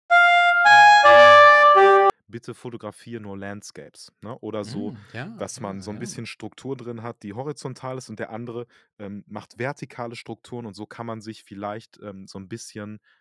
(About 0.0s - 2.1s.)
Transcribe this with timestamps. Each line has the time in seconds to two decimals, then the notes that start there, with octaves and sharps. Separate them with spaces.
0.11 F5
0.65 G#5
1.04 D5
1.76 G4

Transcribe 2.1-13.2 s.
bitte fotografiere nur Landscapes“, ne? Oder so, Hm, ja, dass man ja, so 'n ja. bisschen Struktur drin hat, die horizontal ist und der andere, ähm, macht vertikale Strukturen und so kann man sich vielleicht, ähm, so 'n bisschen,